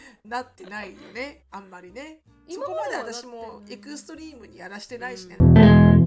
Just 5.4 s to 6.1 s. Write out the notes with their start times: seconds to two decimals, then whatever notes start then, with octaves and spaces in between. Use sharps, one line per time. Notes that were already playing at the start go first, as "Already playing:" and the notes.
Already playing: E2 B2
5.56 A3
5.63 G#3